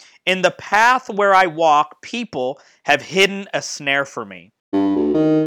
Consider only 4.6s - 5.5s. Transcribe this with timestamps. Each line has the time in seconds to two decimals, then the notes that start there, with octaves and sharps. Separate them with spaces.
4.73 G2
4.96 D2
5.14 D#3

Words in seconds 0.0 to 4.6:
In the path where I walk, people have hidden a snare for me.